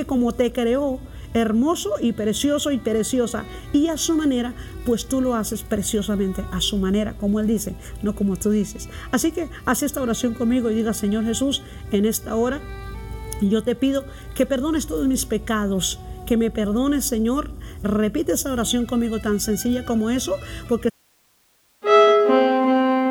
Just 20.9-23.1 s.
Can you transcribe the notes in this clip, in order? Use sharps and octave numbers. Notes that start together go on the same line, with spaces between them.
G#4 E5
C4
C4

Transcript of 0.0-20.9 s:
como te creó hermoso y precioso y preciosa y a su manera, pues tú lo haces preciosamente a su manera, como Él dice, no como tú dices. Así que haz esta oración conmigo y diga, Señor Jesús, en esta hora yo te pido que perdones todos mis pecados que me perdones, Señor. Repite esa oración conmigo tan sencilla como eso, porque